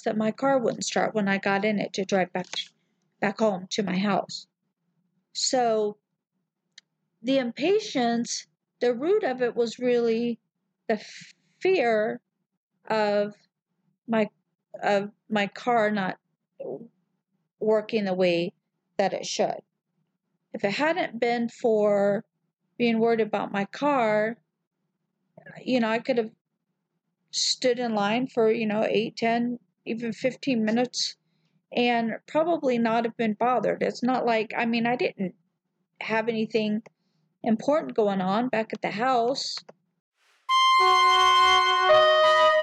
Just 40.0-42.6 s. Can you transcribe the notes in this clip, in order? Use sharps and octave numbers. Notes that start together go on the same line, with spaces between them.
C6
F#4
D#5
B5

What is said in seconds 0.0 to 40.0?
that my car wouldn't start when I got in it to drive back back home to my house. So the impatience, the root of it was really the fear of my of my car not working the way that it should. If it hadn't been for being worried about my car, you know, I could have stood in line for, you know, 8, 10, even 15 minutes and probably not have been bothered. It's not like, I mean, I didn't have anything important going on back at the house.